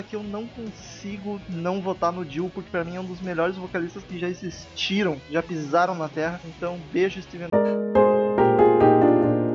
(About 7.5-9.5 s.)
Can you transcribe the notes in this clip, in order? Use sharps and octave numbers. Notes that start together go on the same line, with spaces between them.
G#3 A#4 D5
G#3 G#4 C5
A#2 G4 A#4
F4 G#4
A#2 D#4 G4
D4 F4
A#2 D4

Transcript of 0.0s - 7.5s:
que eu não consigo não votar no Dio, porque pra mim é um dos melhores vocalistas que já existiram, já pisaram na terra, então beijo Steven